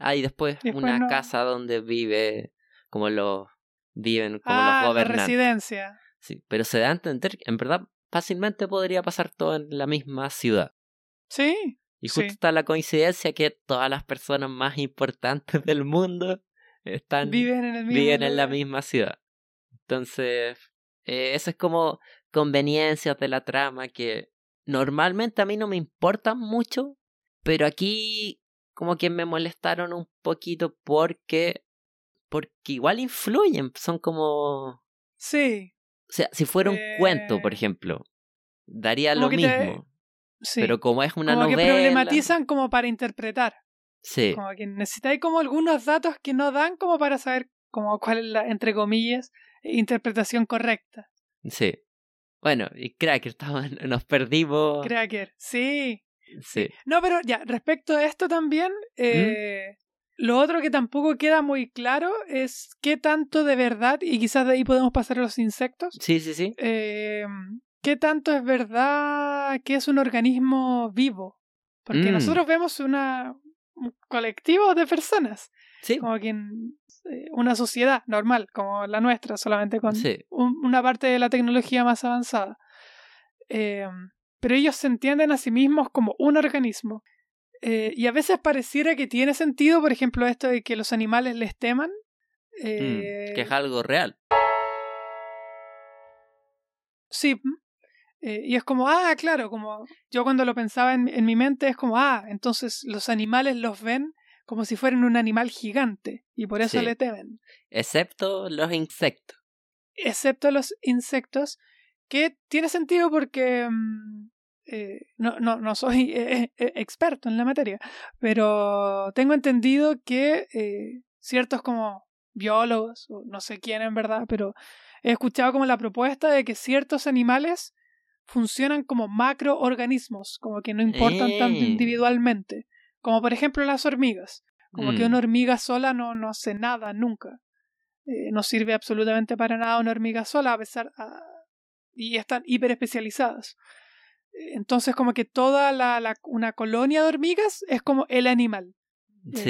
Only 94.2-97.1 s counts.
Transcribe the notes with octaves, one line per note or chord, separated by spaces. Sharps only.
A4 C#5 E5 G#5 A#5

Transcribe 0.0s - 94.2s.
Ah, y después, una no. casa donde vive como los viven como ah, los la gobernantes. residencia. Sí, pero se da a entender que en verdad fácilmente podría pasar todo en la misma ciudad. Sí, Y justo Sí. está la coincidencia que todas las personas más importantes del mundo están viven en el mismo viven en la misma ciudad. Entonces, eh, eso es como conveniencias de la trama que normalmente a mí no me importan mucho, pero aquí como que me molestaron un poquito porque porque igual influyen, son como Sí, o sea, si fuera un cuento, por Eh, ejemplo, daría como lo te- mismo, sí. pero como es una como novela, que problematizan como para interpretar. sí, Como que necesitáis como algunos datos que no dan como para saber como cuál es la, entre comillas, interpretación correcta. sí. Bueno, y Cracker, estamos- nos perdimos. Cracker, sí. Sí. No, pero ya, respecto a esto también, ¿Mm? eh, lo otro que tampoco queda muy claro es qué tanto de verdad, y quizás de ahí podemos pasar a los insectos, Sí, sí, sí. eh, qué tanto es verdad que es un organismo vivo. Porque Mm. nosotros vemos una, un colectivo de personas, Sí. como que en eh, una sociedad normal, como la nuestra, solamente con Sí. un- una parte de la tecnología más avanzada. Eh, pero ellos se entienden a sí mismos como un organismo. Eh, y a veces pareciera que tiene sentido, por ejemplo, esto de que los animales les teman. Eh, Mm, que es algo real.